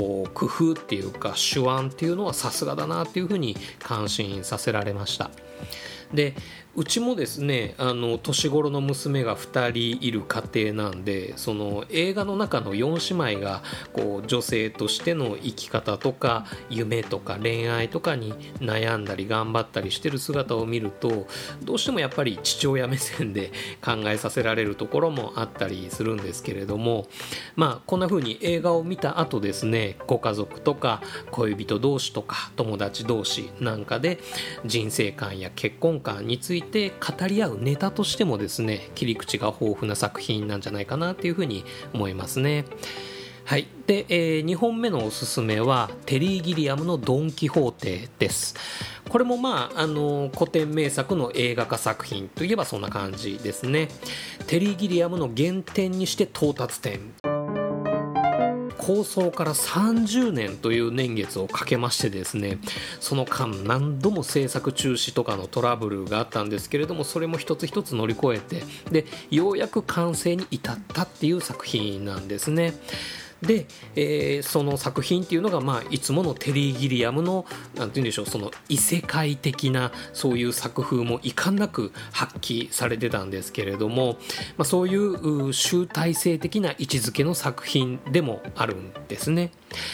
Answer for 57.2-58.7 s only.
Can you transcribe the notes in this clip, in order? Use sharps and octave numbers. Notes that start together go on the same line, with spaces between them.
D3 D5
G#3
D5
D3
D#5
D3
D3 G5
F5
D#5
B3 F5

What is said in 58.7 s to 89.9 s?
構想から30年という年月をかけましてですね。その間何度も制作中止とかのトラブルがあったんですけれどもそれも一つ一つ乗り越えてでようやく完成に至ったっていう作品なんですね。で、えー、その作品っていうのが、まあ、いつものテリー・ギリアムのなんて言うんでしょうその異世界的なそういう作風もいかんなく発揮されてたんですけれども、まあ、そういう集大成的な位置づけの作品でもあるんですね。